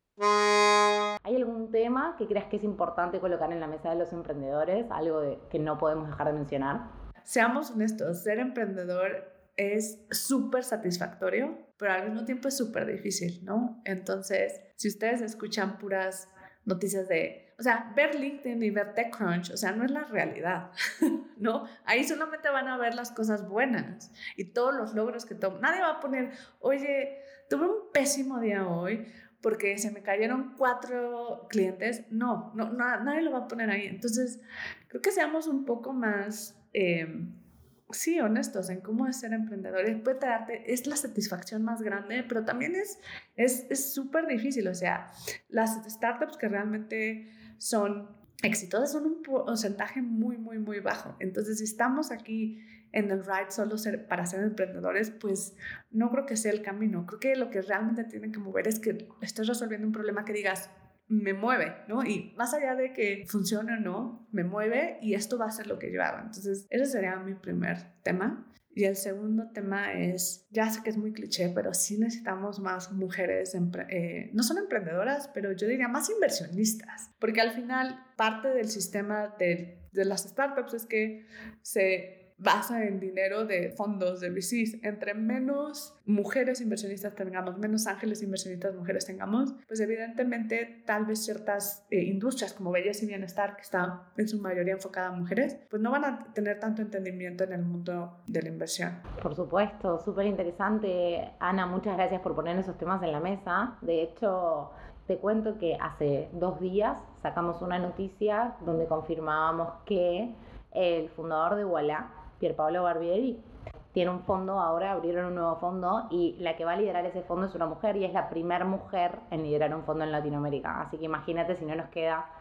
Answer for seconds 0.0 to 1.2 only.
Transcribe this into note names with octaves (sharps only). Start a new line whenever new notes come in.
G#3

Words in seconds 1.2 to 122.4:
¿Hay algún tema que creas que es importante colocar en la mesa de los emprendedores? Algo que no podemos dejar de mencionar. Seamos honestos, ser emprendedor es súper satisfactorio, pero al mismo tiempo es súper difícil, ¿no? Entonces, si ustedes escuchan puras noticias de, o sea, ver LinkedIn y ver TechCrunch, o sea, no es la realidad, ¿no? Ahí solamente van a ver las cosas buenas y todos los logros que toman. Nadie va a poner, oye, tuve un pésimo día hoy porque se me cayeron cuatro clientes. No, no, nadie lo va a poner ahí. Entonces, creo que seamos un poco más... Eh, sí, honestos en cómo es ser emprendedor. Puede traerte, es la satisfacción más grande, pero también es súper es, difícil. O sea, las startups que realmente son exitosas son un porcentaje muy, muy, muy bajo. Entonces, si estamos aquí en el ride solo para ser emprendedores, pues no creo que sea el camino. Creo que lo que realmente tienen que mover es que estés resolviendo un problema que digas, me mueve, ¿no? Y más allá de que funcione o no, me mueve y esto va a ser lo que yo hago. Entonces, ese sería mi primer tema. Y el segundo tema es, ya sé que es muy cliché, pero sí necesitamos más mujeres, eh, no son emprendedoras, pero yo diría más inversionistas, porque al final parte del sistema de, de las startups es que se basa en dinero de fondos de VCs. Entre menos mujeres inversionistas tengamos, menos ángeles inversionistas mujeres tengamos, pues evidentemente tal vez ciertas eh, industrias como belleza y bienestar, que está en su mayoría enfocada a mujeres, pues no van a tener tanto entendimiento en el mundo de la inversión. Por supuesto, súper interesante. Ana, muchas gracias por poner esos temas en la mesa. De hecho, te cuento que hace dos días sacamos una noticia donde confirmábamos que el fundador de Walla, Pablo Barbieri, tiene un fondo ahora, abrieron un nuevo fondo y la que va a liderar ese fondo es una mujer y es la primera mujer en liderar un fondo en Latinoamérica. Así que imagínate si no nos queda